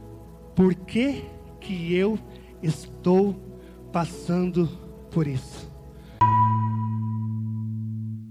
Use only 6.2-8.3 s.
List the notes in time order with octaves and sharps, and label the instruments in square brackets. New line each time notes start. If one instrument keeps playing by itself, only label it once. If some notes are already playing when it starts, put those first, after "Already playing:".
[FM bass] A2 [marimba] B5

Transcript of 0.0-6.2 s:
por que que eu estou passando por isso?